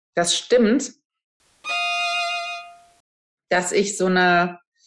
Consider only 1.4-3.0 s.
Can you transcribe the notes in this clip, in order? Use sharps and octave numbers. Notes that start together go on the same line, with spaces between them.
F5 D#6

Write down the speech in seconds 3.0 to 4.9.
dass ich so eine,